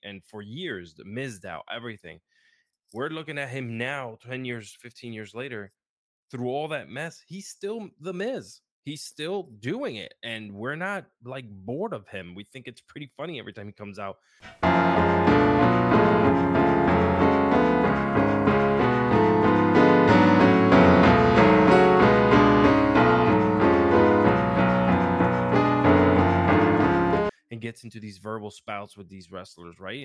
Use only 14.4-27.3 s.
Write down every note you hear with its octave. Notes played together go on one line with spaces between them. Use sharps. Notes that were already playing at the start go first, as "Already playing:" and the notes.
F#1 F#2 F3
F#2 F3 G#3
C#2 B2 A3 D4
B2 F#3 B3 F4
B1 A2 F3 G#3
F#2 C#3 F3
D2 C#3 F3 G#3
F1 F2 C#3 F#3 A3
C#3 G#3 C#4 F#4 A4
D2 D3 F3 B3
C#2 C#3 G#3 C#4
G#1 G#2 G#3 C#4
C#2 C#3 G#3 C#4
B2 G#3 B3 F#4
G#2 F3 A3
G#2 F3 B3 F4
D3 F3 G#3 B3
G#2 F#3 B3 D4
A2 F#3 C#4 F#4
F#1 F2 C#3 F#3 B3
C#2 B2 A3
G#1 G#2 F#3 A3
C#3 F#3 A3 C#4 F#4
C#2 B2 G#3 B3
C#2 B2 G#3 D4
G#2 G#3 C#4
B1 B2 A3 F4
G#2 F#3 A3
F2 F3 G#3 C#4
G#2 G#3 B3 F4 B4
C#2 B2 F#3
B1 B2 F#3
F#2 F3 B3
B1 B2 F#3 B3
B2 G#3 D4 G#4
F#1 F#2 D3 F#3 B3
F#1 F#2 F3
G#1 G#2 F3 A3 D4
C#2 C#3 F3
G#3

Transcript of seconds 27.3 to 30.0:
and gets into these verbal spouts with these wrestlers, right?